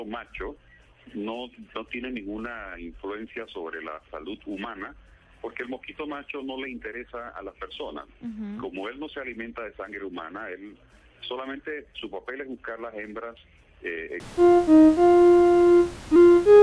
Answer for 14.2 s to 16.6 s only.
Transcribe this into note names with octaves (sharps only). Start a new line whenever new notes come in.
F4
D#4
F4
D#4
F4
G#4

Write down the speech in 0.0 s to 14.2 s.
macho no, no tiene ninguna influencia sobre la salud humana porque el mosquito macho no le interesa a las personas. Como él no se alimenta de sangre humana, él Solamente su papel es buscar las hembras eh,